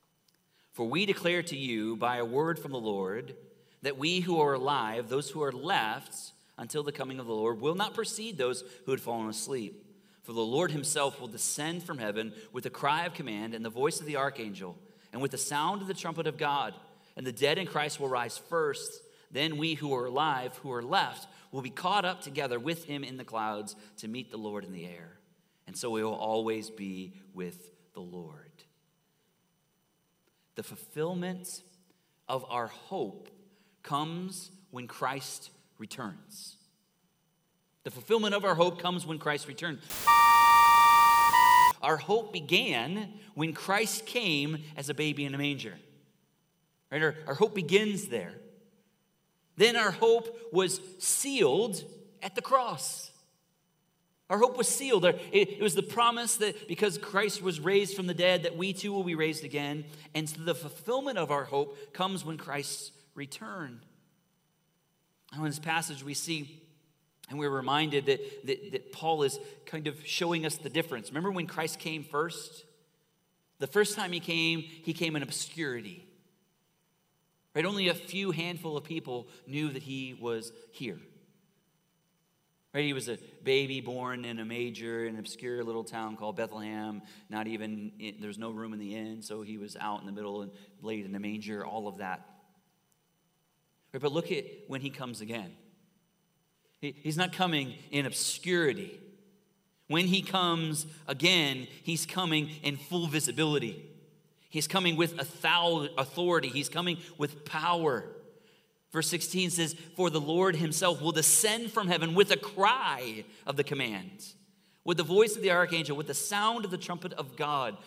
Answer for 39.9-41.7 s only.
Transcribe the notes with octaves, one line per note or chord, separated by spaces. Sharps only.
A#5 D6
A#5 B5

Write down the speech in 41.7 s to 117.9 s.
Our hope began when Christ came as a baby in a manger. Right? Our, our hope begins there. Then our hope was sealed at the cross. Our hope was sealed. It was the promise that because Christ was raised from the dead, that we too will be raised again. And so the fulfillment of our hope comes when Christ's return. In this passage, we see, and we're reminded that, that, that Paul is kind of showing us the difference. Remember when Christ came first? The first time he came, he came in obscurity. Right? Only a few handful of people knew that he was here. Right? He was a baby born in a major, an obscure little town called Bethlehem. Not even, eh, there's no room in the inn, so he was out in the middle and laid in a manger, all of that. Right? But look at when he comes again. He, he's not coming in obscurity. When he comes again, he's coming in full visibility. He's coming with authority, he's coming with power. Verse 16 says, For the Lord himself will descend from heaven with a cry of the command, with the voice of the archangel, with the sound of the trumpet of God.